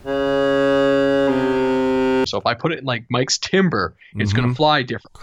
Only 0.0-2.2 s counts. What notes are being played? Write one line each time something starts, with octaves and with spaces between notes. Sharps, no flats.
C#3
C3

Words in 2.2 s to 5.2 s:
So if I put it in like Mike's Timber, it's going Mhm. to fly differently.